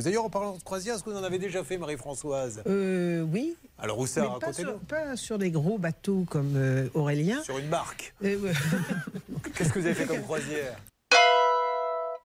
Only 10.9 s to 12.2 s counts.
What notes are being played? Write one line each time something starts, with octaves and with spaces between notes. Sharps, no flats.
B4 E5 F5 B5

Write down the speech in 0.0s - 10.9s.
D'ailleurs, en parlant de croisière, est-ce que vous en avez déjà fait, Marie-Françoise? Euh, oui. Alors où ça pas sur, pas sur des gros bateaux comme euh, Aurélien. Sur une barque. Euh. Qu'est-ce que vous avez fait comme croisière?